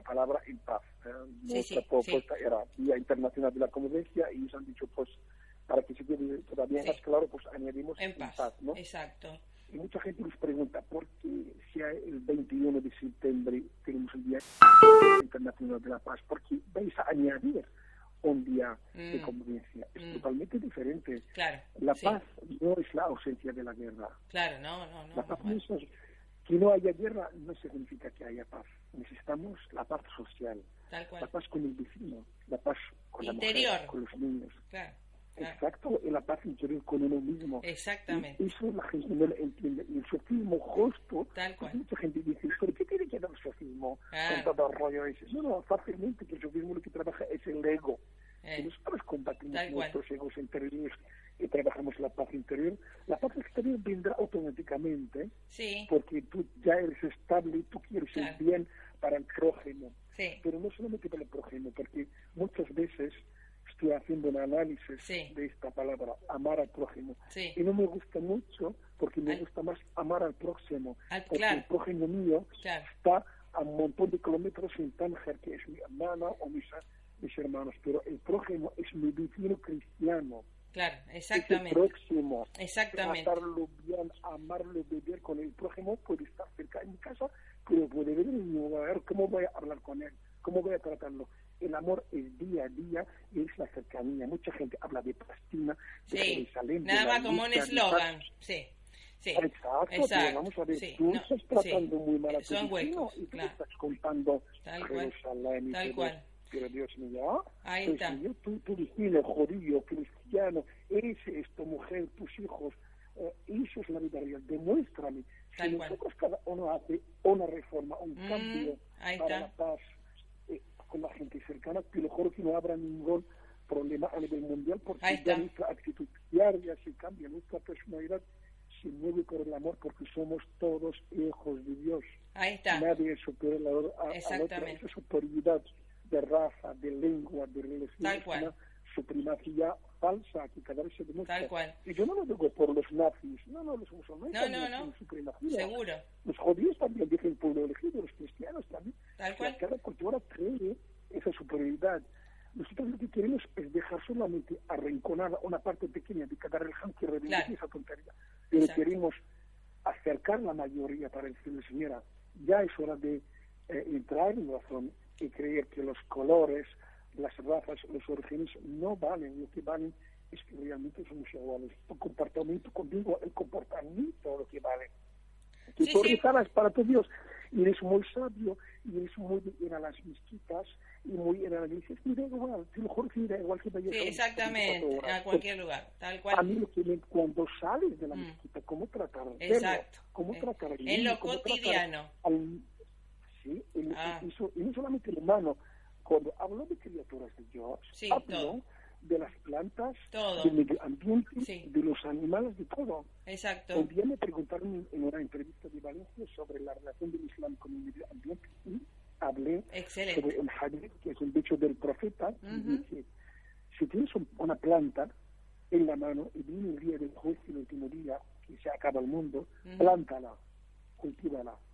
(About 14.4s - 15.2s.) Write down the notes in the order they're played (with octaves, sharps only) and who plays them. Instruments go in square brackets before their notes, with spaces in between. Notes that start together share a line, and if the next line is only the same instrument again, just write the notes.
[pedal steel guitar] E6
A4
G4